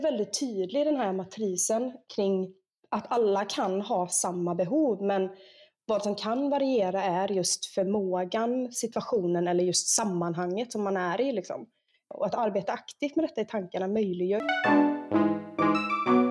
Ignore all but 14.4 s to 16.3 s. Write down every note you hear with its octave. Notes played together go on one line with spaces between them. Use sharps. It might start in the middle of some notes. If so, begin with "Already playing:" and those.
Already playing: D4 E5
F#5
B2 G#3 D4 A5
G#2 E3 G#3
G#2 E3 G#3 D6
E6
D6
B2 F#3 B3 D6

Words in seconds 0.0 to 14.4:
väldigt tydligt, den här matrisen, kring att alla kan ha samma behov, men vad som kan variera är just förmågan, situationen eller just sammanhanget som man är i. Liksom. Och att arbeta aktivt med detta i tankarna möjliggör